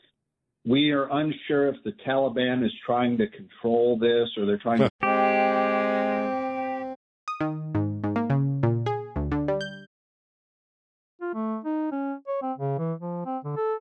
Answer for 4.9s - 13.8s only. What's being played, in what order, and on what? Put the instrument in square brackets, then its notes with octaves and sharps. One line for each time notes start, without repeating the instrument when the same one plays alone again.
[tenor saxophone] G#3 [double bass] C4 [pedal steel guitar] G4
[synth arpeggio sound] D#6
D#3
G#2
G#2
A#3
C#3
A#2
G#4
D2
D3
G3
G6
[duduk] F4
A3
D#4
C#4
C#5
C4
C#3
E3
F3
C4
D3
A4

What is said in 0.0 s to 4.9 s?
"We are unsure if the Taliban is trying to control this or they're trying to